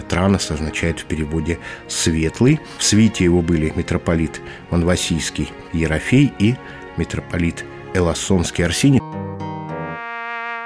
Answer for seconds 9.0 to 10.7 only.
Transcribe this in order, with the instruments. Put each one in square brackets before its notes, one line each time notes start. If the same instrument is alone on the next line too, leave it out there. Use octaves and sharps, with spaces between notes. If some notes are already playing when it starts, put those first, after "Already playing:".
Already playing: [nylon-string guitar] D#3
G2
D#3
[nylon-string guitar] E2 [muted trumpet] A#3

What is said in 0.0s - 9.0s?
Транос означает в переводе «светлый». В свите его были митрополит Монвасийский Ерофей и митрополит Эласонский Арсений.